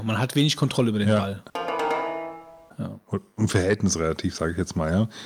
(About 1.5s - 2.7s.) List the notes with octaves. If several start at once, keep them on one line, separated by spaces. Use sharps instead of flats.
F3
E3
D#3
E3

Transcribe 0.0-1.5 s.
Man hat wenig Kontrolle über den Ja. Ball.